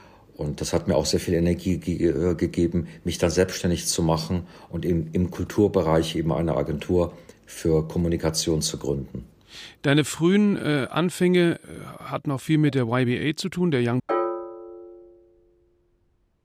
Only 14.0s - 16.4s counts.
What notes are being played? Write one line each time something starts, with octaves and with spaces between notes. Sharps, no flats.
F4 A4 C#5 D5 G5 E6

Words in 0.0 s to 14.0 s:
Und das hat mir auch sehr viel Energie ge äh, gegeben, mich dann selbstständig zu machen und im, im Kulturbereich eben eine Agentur für Kommunikation zu gründen. Deine frühen äh, Anfänge äh, hatten auch viel mit der YBA zu tun, der Young